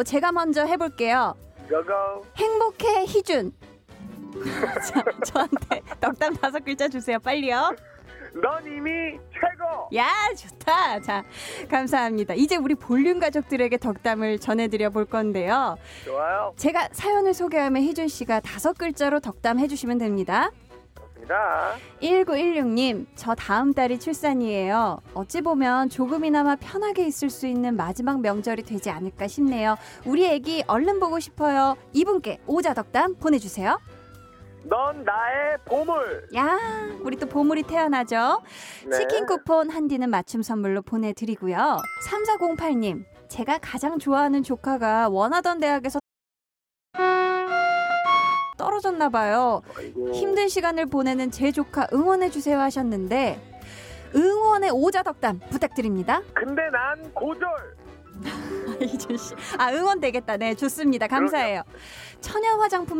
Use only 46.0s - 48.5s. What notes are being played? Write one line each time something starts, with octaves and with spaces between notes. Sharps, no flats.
F#4
F5
C#6